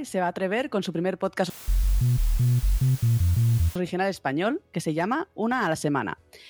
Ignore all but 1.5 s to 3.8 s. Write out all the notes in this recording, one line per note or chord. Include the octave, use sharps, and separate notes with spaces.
F1
F#1
B2
D#1
B2
F#1
C3
A#2
F2
A#2
E2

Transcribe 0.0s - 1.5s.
se va a atrever con su primer podcast